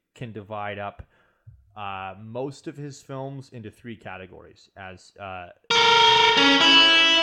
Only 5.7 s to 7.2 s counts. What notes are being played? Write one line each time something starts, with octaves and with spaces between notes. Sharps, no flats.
A4 A#4
C#4
E4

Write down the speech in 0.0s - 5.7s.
can divide up uh, most of his films into three categories as uh,